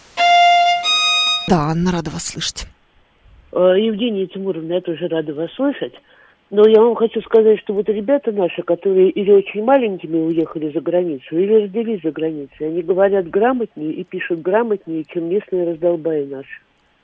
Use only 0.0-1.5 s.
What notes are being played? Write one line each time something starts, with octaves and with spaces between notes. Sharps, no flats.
F5
D#6